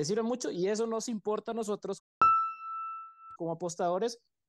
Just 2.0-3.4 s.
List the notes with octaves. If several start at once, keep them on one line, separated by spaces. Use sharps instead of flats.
E6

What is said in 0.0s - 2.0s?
sirve mucho y eso nos importa a nosotros